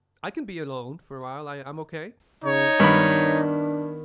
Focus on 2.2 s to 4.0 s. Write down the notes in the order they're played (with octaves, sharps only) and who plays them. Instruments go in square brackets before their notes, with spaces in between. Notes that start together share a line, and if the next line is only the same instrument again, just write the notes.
[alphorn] C#3 [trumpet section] D#4 C#5
[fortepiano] G2 B5 [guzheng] D#3 B3 [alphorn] D4